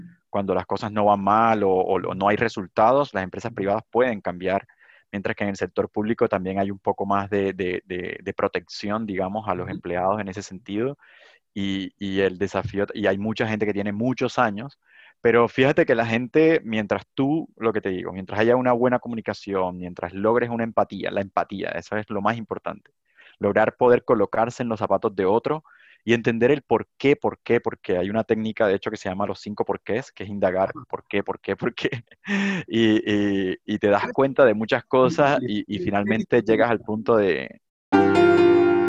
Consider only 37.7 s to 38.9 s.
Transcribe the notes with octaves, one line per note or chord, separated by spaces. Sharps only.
G2 E3 G4
F4
F4